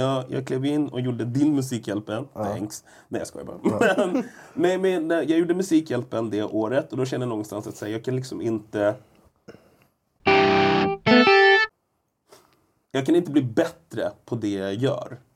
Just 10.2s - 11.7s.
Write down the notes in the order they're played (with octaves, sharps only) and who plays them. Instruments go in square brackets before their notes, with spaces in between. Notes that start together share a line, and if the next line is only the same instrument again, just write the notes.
[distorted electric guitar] G2 E3 [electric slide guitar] G4
[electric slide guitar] A3 B3 [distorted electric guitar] A4
[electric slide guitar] G4